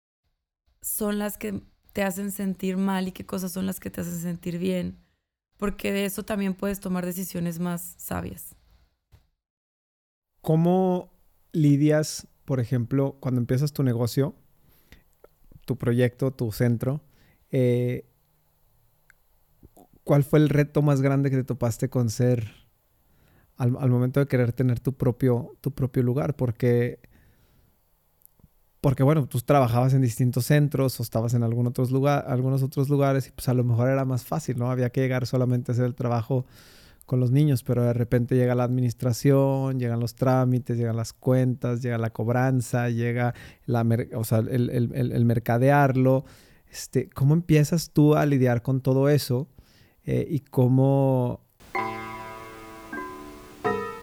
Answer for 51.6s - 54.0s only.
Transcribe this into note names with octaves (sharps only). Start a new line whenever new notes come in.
A2 F#4 G5 B5 C7
D4 F#4
C2 G#2 A4 A#4 B5 D#6 A#6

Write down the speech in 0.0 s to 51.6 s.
son las que te hacen sentir mal y qué cosas son las que te hacen sentir bien, porque de eso también puedes tomar decisiones más sabias. ¿Cómo lidias, por ejemplo, cuando empiezas tu negocio, tu proyecto, tu centro? Eh, ¿Cuál fue el reto más grande que te topaste con ser al, momento de querer tener tu propio, tu propio lugar, porque, porque bueno, tú trabajabas en distintos centros o estabas en algún otros lugar, algunos otros lugares y pues a lo mejor era más fácil, ¿no? Había que llegar solamente a hacer el trabajo con los niños, pero de repente llega la administración, llegan los trámites, llegan las cuentas, llega la cobranza, llega el, mercadearlo. Este, ¿Cómo empiezas tú a lidiar con todo eso eh, y cómo,